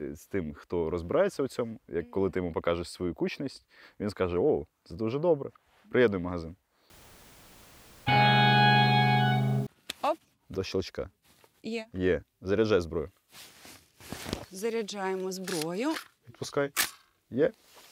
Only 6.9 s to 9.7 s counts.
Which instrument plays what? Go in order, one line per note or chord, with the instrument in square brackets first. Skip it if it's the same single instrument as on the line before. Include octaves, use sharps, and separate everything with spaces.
[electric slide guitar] C3 G#3 [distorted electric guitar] F#5 [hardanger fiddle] G#5